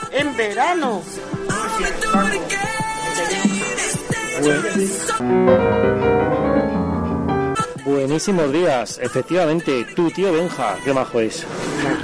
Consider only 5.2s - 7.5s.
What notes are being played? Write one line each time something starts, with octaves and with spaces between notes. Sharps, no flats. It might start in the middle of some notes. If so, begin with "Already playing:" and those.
Already playing: B2
F#3
G#2 C4 C5
A#4
G#2
A#4
C3 B4
D2 A#4
D#3 B4
C4 C5
G#3
C#4 C#5
A3 C#4 C#5
F2
D#2
C#3
C#3 G4 G5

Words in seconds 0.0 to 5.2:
en verano. Buen-